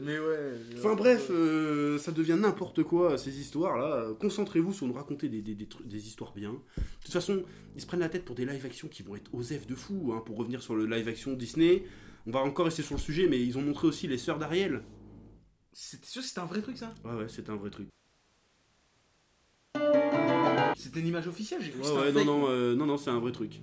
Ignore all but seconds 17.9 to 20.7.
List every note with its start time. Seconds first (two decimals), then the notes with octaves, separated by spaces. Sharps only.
19.75 D4
19.93 C#4 A#4
20.12 A#2 D3 E4
20.27 F3 D4 E4 B4
20.43 B3 E4 A4 D5 F5 G5
20.58 D3 G#4 B4 G5 G#5 A#5